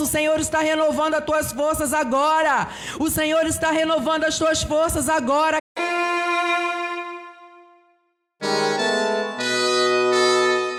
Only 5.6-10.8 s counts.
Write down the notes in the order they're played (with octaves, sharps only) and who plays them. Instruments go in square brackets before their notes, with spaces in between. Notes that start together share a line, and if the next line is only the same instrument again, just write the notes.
[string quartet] F4
[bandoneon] D#3 G3 G#3 [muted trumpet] C#4
[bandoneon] G#3 A3 [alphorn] B3 [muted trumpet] A5
[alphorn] B2 [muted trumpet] B4 [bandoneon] D#5 D#6
[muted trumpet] A4